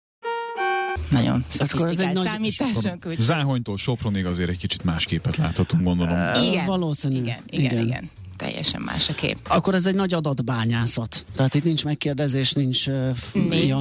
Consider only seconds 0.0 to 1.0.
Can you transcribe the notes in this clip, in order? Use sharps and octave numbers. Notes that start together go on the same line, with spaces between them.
A#4
F#4 G5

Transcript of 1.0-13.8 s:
nagyon szofisztikált számítások. Úgy... Záhonytól Sopronig azért egy kicsit más képet láthatunk, gondolom. Uh, igen, valószínű. Igen, igen, igen. igen teljesen más a kép. Akkor ez egy nagy adatbányászat. Tehát itt nincs megkérdezés, nincs, nincs. ilyen